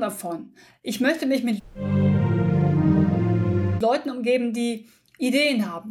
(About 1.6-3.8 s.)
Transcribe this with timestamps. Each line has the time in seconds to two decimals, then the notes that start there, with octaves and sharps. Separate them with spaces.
1.74 G2 D3 G3 C5
2.06 A2 F3 A#4
2.37 G2 D3 F3 F4
2.69 F2 D#3 G3 D#4
3.00 A2 F3 F4
3.33 G2 F3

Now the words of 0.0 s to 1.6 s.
davon? Ich möchte mich mit